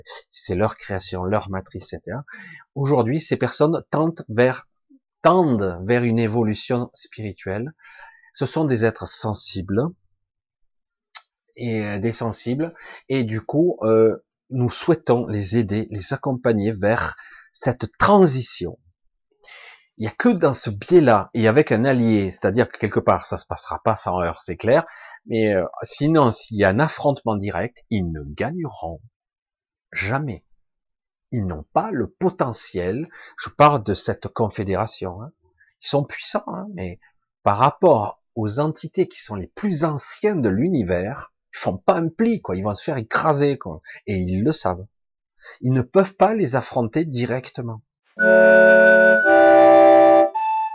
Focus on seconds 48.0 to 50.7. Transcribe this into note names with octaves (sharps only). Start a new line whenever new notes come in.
F#3 A3 F#6
E4 G4 D5
A5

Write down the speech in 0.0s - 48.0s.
c'est leur création, leur matrice, etc. Aujourd'hui, ces personnes tendent vers tendent vers une évolution spirituelle. Ce sont des êtres sensibles et euh, des sensibles, et du coup, euh, nous souhaitons les aider, les accompagner vers cette transition il y a que dans ce biais-là et avec un allié, c'est-à-dire que quelque part ça se passera pas sans heure, c'est clair, mais euh, sinon s'il y a un affrontement direct, ils ne gagneront jamais. Ils n'ont pas le potentiel. Je parle de cette confédération. Hein. Ils sont puissants, hein, mais par rapport aux entités qui sont les plus anciennes de l'univers, ils font pas un pli, quoi. Ils vont se faire écraser, quoi. Et ils le savent. Ils ne peuvent pas les affronter directement.